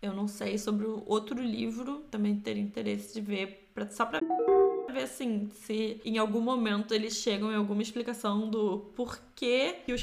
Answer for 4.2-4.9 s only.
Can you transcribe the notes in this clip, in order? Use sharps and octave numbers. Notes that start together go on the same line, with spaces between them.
E4
F#5
A#4
G4